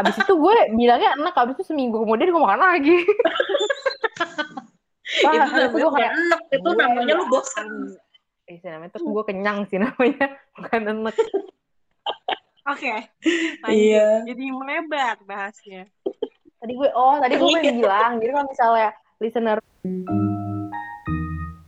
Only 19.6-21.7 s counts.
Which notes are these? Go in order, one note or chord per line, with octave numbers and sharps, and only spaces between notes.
F#3
G#2 G3 D#4 F5 E6
G#5 A#5 A#6
E2 D#3 D#6 A#6